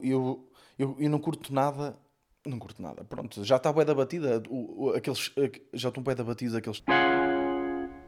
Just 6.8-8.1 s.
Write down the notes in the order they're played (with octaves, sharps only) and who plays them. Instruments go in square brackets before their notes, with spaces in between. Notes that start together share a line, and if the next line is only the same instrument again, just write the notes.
[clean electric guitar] C#4 F4 G#4 C#5 F5 F#5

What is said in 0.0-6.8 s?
eu, eu, eu não curto nada. Não curto nada. Pronto, já está bem da batida. O, o, aqueles, já estão bem da batida aqueles